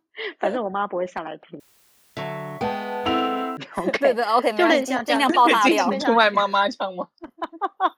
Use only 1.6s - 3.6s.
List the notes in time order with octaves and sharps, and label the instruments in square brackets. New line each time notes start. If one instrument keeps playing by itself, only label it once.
[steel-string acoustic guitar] D3 F#3 [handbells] E5 C#6
[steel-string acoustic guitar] G#3 B3 [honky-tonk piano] G5 A5
[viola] C4 [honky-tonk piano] E4 E6 F7 [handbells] A4 E5 F#5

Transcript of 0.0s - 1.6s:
反正我妈不会上来听。